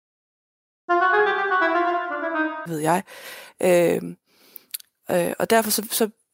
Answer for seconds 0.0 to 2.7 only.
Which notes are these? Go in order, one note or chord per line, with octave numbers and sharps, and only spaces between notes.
F4
F#4
G#4
G4
G4
F#4
E4
F4
F4
D4
E4
D#4